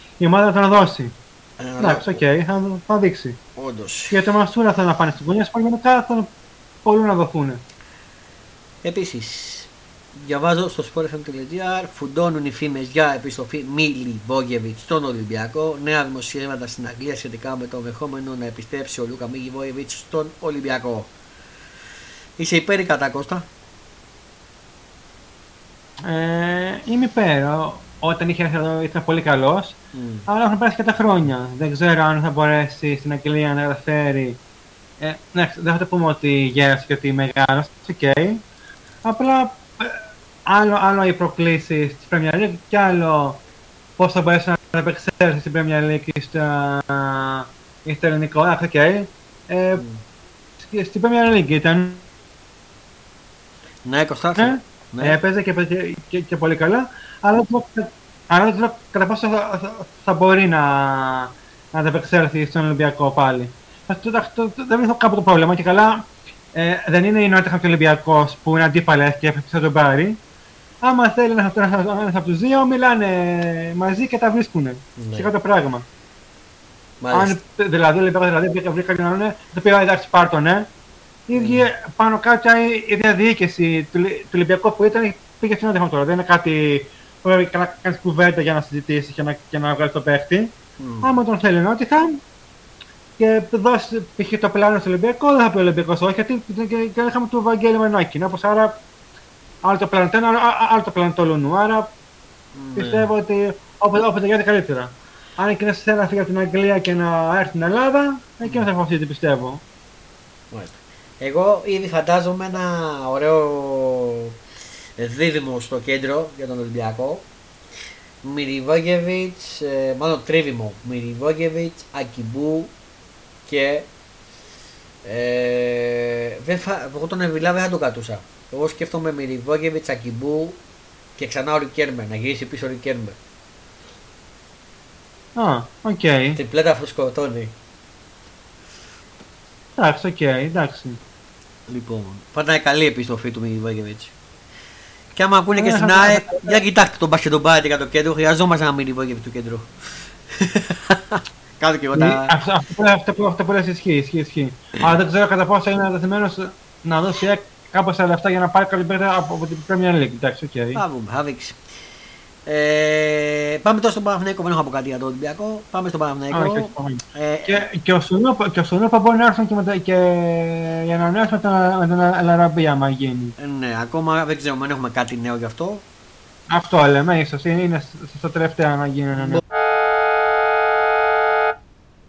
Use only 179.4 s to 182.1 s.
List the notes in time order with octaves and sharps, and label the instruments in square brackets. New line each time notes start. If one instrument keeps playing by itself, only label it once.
[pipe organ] A4 D#5 F5 F#5 G#5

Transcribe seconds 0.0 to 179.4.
η ομάδα να τον δώσει. Εντάξει, οκ, θα, θα δείξει. Όντως. Γιατί ο Μασούρα θέλει να πάνε στην Κόνια, σπαγγελικά θέλουν πολλοί να δοθούν. Επίσης, διαβάζω στο sportfm.gr φουντώνουν οι φήμες για επιστροφή Μιλιβόγεβιτς στον Ολυμπιακό. Νέα δημοσιεύματα στην Αγγλία σχετικά με το ενδεχόμενο να επιστρέψει ο Λούκα Μιλιβόγεβιτς στον Ολυμπιακό. Είσαι υπέρ ή κατά Κώστα; Ε, είμαι υπέρ. Ο- Όταν είχε έρθει εδώ ήταν πολύ καλός, Μμ. αλλά έχουν περάσει και τα χρόνια. Δεν ξέρω αν θα μπορέσει στην Αγγλία να καταφέρει. Ε, ναι, δεν θα το πούμε ότι γέρασε και ότι μεγάλο. Οκ. Απλά ε, άλλο, άλλο οι προκλήσεις της Premier League και άλλο πώς θα μπορέσει να επεξέλθει στην Premier League ή στα, ή στο ελληνικό. Εντάξει, οκ. Ε, στη- Στην Premier League ήταν Ναι, Κώστα. Ναι. ναι. Έπαιζε και, έπαιζε και, και, και πολύ καλά, αλλά δεν ξέρω- αλλά δεν ξέρω κατά πόσο θα, θα, θα μπορεί να, να ανταπεξέλθει στον Ολυμπιακό πάλι. Αυτό, το, το, το, δεν βρίσκω κάπου το πρόβλημα και καλά ε, δεν είναι η Νότια και ο Ολυμπιακός που είναι αντίπαλες και θα τον πάρει. Άμα θέλει ένας από, ένας από τους δύο, μιλάνε μαζί και τα βρίσκουν. Ναι. Και αυτό το πράγμα. Μάλιστα. Αν δηλαδή ο Ολυμπιακός δηλαδή βρήκα- βρήκα κάποιον άλλον, το πει εντάξει πάρ' το ναι. Η ίδια πάνω κάτω η ίδια διοίκηση του, Λι- του Ολυμπιακού που ήταν πήγε στην έντεχο τώρα. Δεν είναι κάτι που πρέπει να κάνεις κουβέντα για να συζητήσεις και να, και να βγάλεις το παίχτη. Μμ. Άμα τον θέλει Νότιχαμ και δώσει π.χ. το πλάνο στο Ολυμπιακό, δεν θα πει ο Ολυμπιακός όχι, γιατί και, και, και είχαμε του Βαγγέλη Μενόκιν. Όπως άρα άλλο το πλάνο το ένα, άλλο, άλλο το πλάνο το Λουνού. Άρα Ναι. πιστεύω ότι όποτε, όποτε γίνεται καλύτερα. Αν εκείνος θέλει να φύγει από την Αγγλία και να έρθει στην Ελλάδα, εκείνος θα αποφασίσει, πιστεύω. Μάλιστα. Εγώ ήδη φαντάζομαι ένα ωραίο δίδυμο στο κέντρο για τον Ολυμπιακό. Μυριβόγεβιτς, ε, μάλλον τρίβιμο. Μυριβόγεβιτς, Ακιμπού και ε, δεν θα, εγώ τον Εβιλά δεν θα τον κατούσα. Εγώ σκέφτομαι Μυριβόγεβιτς, Ακιμπού και ξανά ο Ρικέρμε, να γυρίσει πίσω ο Ρικέρμε. Α, οκ. Τριπλέτα αυτό σκοτώνει. Εντάξει, οκ, εντάξει. Λοιπόν, θα ήταν καλή επιστροφή του Μιλιβόγεβιτ. Και άμα ακούνε και Ε, στην θα- ΑΕ, για κοιτάξτε τον μπάσκετ τον πάρετε για το κέντρο. Χρειαζόμαστε ένα Μιλιβόγεβιτ του κέντρου. Κάτω και εγώ τα. Αυτό, αυτό, που- αυτό, που- αυτό που λες ισχύει, ισχύει, ισχύει. Αλλά δεν ξέρω κατά πόσο είναι διατεθειμένος να δώσει ε, κάπως λεφτά για να πάρει κάποιο παίκτη από, από την Premier League. Εντάξει, οκ. Θα δούμε, θα δείξει. Ε, πάμε τώρα στον Παναθηναϊκό. Δεν έχω να πω κάτι για τον Ολυμπιακό. Πάμε στον Α, όχι, Παναθηναϊκό. όχι, πάμε. Ε, Και, και ο Σουνούπα και ο Σουνούπα μπορεί να έρθουν και, με, τα- και για να ανανεώσουμε τον, με τον Αλαραμπή άμα γίνει. ε, ναι, ακόμα δεν ξέρουμε αν έχουμε κάτι νέο γι' αυτό. Αυτό λέμε, ίσως είναι, είναι στο- στο τελευταίο να γίνει ένα νέο.